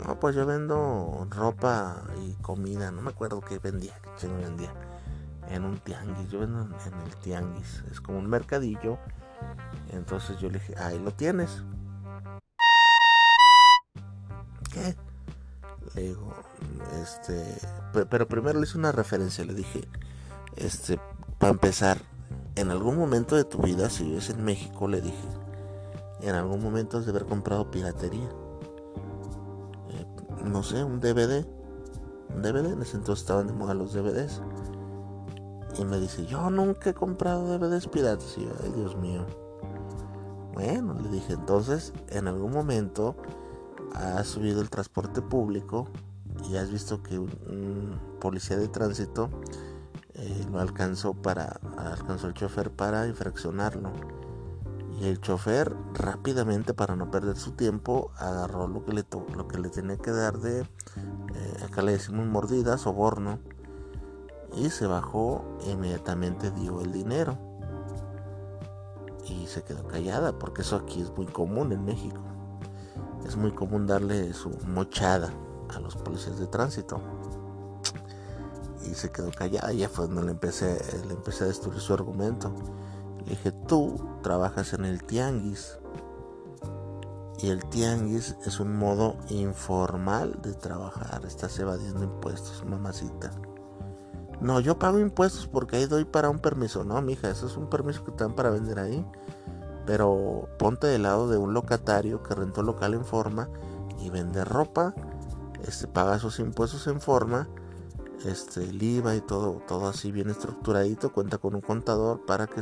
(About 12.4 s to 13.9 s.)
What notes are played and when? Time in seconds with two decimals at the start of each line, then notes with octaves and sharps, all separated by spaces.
12.61 A#5
12.99 A#5
13.39 B5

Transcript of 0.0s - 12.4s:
No, pues yo vendo ropa y comida. No me acuerdo qué vendía, qué chingo vendía. En un tianguis. Yo vendo en el tianguis. Es como un mercadillo. Entonces yo le dije, ahí lo tienes.